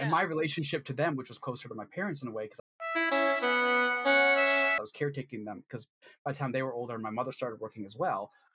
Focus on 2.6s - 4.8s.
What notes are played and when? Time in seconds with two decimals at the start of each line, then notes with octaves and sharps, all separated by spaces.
2.80 E5
2.95 E4
3.11 C#4 E5
3.42 B3 F#5
4.05 C#4 F#5
4.36 E5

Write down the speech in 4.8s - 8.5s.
I was caretaking them. Because by the time they were older and my mother started working as well,